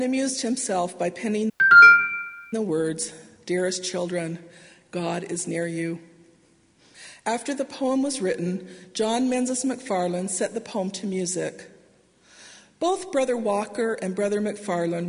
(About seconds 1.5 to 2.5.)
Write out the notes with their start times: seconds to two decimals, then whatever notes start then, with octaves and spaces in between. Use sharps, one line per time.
1.60 G6
1.71 F6
1.82 D7